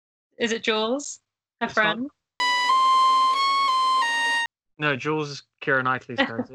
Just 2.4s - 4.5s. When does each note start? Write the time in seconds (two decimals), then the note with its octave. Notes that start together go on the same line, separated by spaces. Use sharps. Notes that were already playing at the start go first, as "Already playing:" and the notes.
Already playing: B5
2.69 C6
3.35 C#6
3.68 C6
4.02 A#5